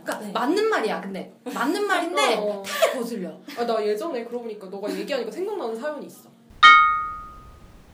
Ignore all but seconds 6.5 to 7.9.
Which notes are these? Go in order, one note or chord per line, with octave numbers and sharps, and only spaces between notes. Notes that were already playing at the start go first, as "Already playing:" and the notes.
D#6 F6 A#6 C#7 G7